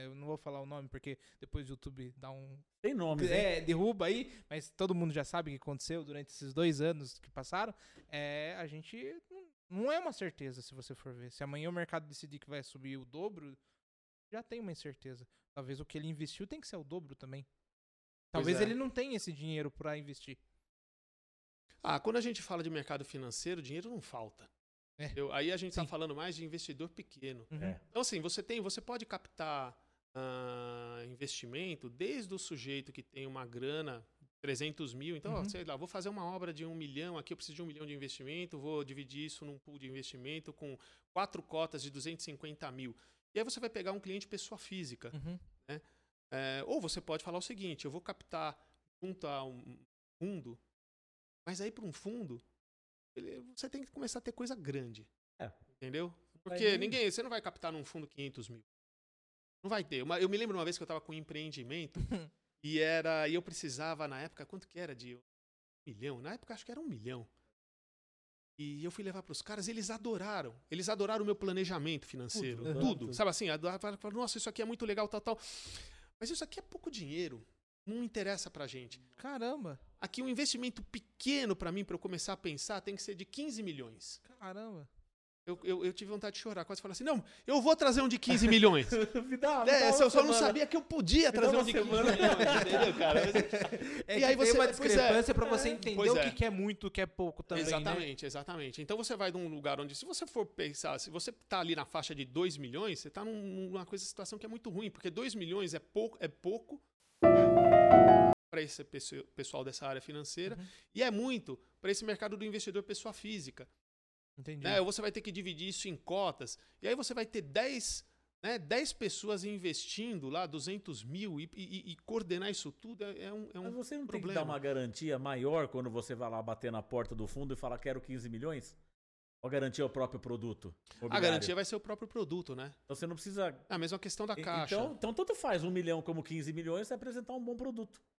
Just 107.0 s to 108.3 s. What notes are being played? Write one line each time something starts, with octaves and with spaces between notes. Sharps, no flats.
C2 A#2 F3 D5 E5
F5
E5
D#5 F5
C2 A#2 F3 E5 F#5
F#5 G#5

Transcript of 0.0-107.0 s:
Eu não vou falar o nome porque depois o YouTube dá um Tem hein? é, derruba aí, mas todo mundo já sabe o que aconteceu durante esses dois anos que passaram. É, a gente não- é uma certeza se você for ver. Se amanhã o mercado decidir que vai subir o dobro, já tem uma incerteza. Talvez o que ele investiu tem que ser o dobro também. Talvez é. ele não tenha esse dinheiro pra investir. Ah, quando a gente fala de mercado financeiro, dinheiro não falta. É. Eu- aí a gente está falando mais de investidor pequeno. Uhum. É. Então, assim, você tem, você pode captar ah, investimento desde o sujeito que tem uma grana, 300 mil. Então, ó, Uhum. sei lá, vou fazer uma obra de um milhão, aqui eu preciso de um milhão de investimento, vou dividir isso num pool de investimento com quatro cotas de 250 mil. E aí você vai pegar um cliente pessoa física. Uhum. É, ou você pode falar o seguinte: eu vou captar junto a um fundo, mas aí para um fundo, você tem que começar a ter coisa grande. É. Entendeu? Porque ninguém, você não vai captar num fundo 500 mil. Não vai ter. Uma- eu me lembro uma vez que eu estava com um empreendimento e era e eu precisava na época quanto que era de um milhão? Na época acho que era um milhão. E eu fui levar para os caras, eles adoraram. Eles adoraram o meu planejamento financeiro, Tudo, tudo. tudo. Sabe assim, adoraram, falaram, nossa, isso aqui é muito legal, tal, tal. Mas isso aqui é pouco dinheiro. Não interessa pra gente. Caramba, Aqui um investimento pequeno pra mim, pra eu começar a pensar, tem que ser de 15 milhões. caramba. Eu, eu, eu tive vontade de chorar, quase falar assim: não, eu vou trazer um de 15 milhões. Me dá- me É, eu só não sabia que eu podia Me trazer um de 15 semana. milhões, entendeu, cara? Mas- É E aí você- tem uma é. discrepância pra você entender Pois o é. que é muito, o que é pouco também, né? exatamente, exatamente. Então você vai num lugar onde, se você for pensar, se você tá ali na faixa de 2 milhões, você tá num- numa coisa, situação que é muito ruim, porque 2 milhões é pouco, é pouco